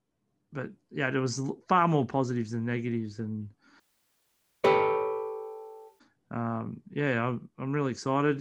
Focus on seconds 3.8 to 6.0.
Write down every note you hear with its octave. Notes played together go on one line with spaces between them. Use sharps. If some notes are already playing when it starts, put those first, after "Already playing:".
G4 A4 B4 C#5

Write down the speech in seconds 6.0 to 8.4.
um, yeah, I'm, I'm really excited.